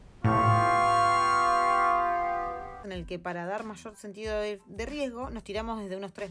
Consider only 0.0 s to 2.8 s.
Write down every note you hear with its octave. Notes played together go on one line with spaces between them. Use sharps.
A2 B3 F4 G4 C#6 F6